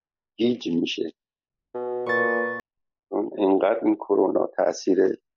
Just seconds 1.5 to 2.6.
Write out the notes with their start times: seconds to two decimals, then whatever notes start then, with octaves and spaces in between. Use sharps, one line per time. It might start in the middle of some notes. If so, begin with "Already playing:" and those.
1.74 B2
2.06 A#2 B4 C#6 A6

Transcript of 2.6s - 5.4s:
چون انقدر این کرونا تاثیر